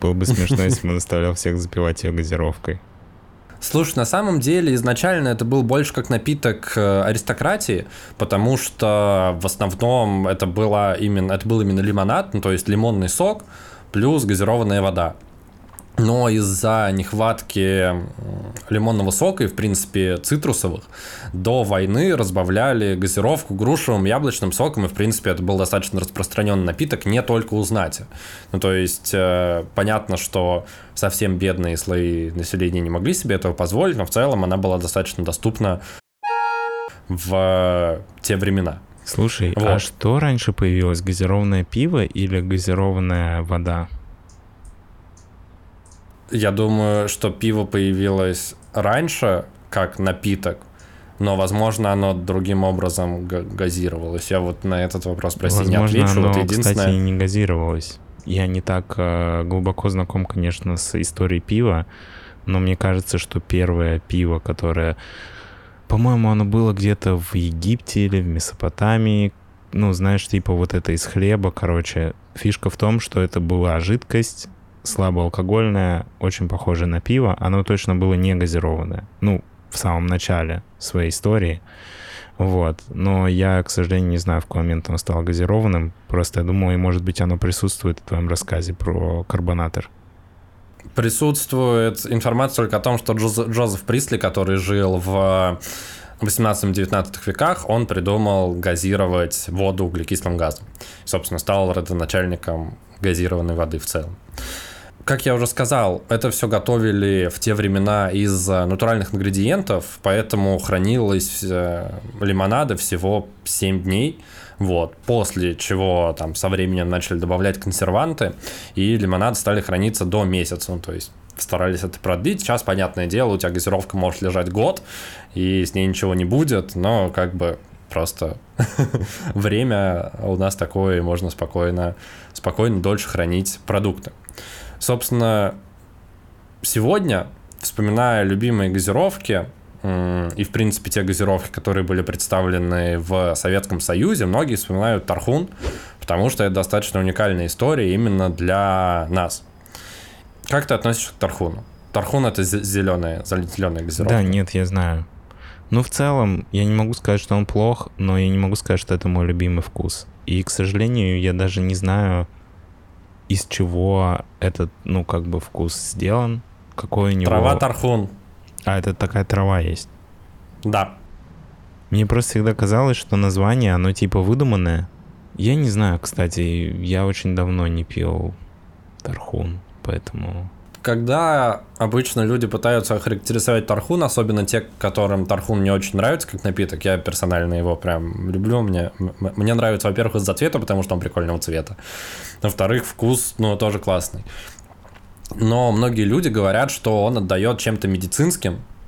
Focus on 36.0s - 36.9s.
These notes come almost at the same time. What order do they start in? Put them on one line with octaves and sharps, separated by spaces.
G#5 A#5 A#4